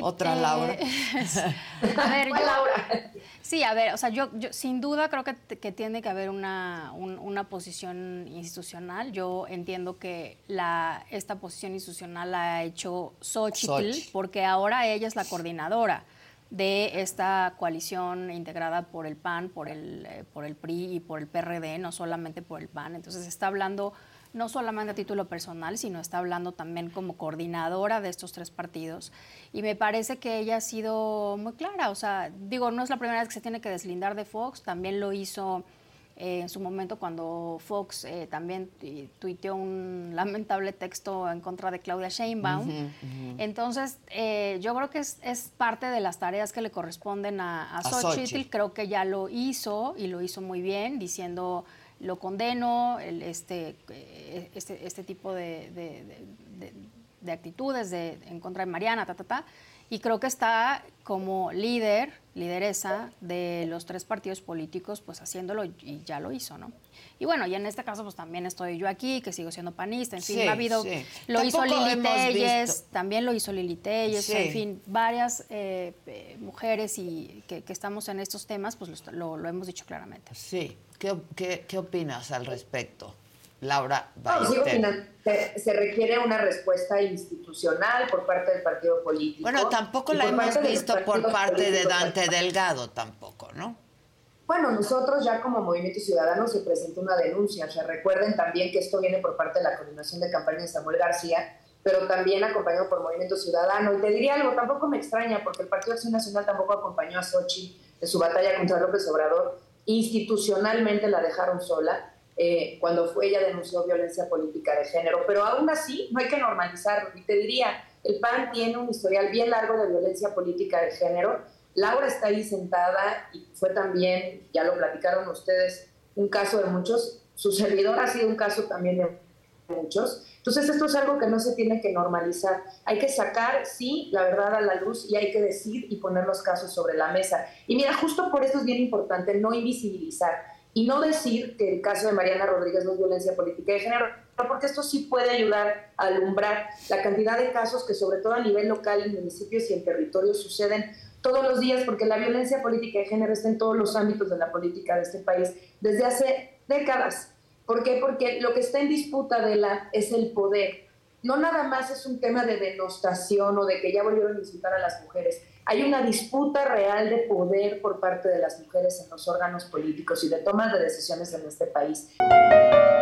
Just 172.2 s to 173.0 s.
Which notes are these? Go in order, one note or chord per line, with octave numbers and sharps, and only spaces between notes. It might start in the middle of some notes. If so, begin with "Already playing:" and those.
Already playing: B2 F#5
F5
D#5
D5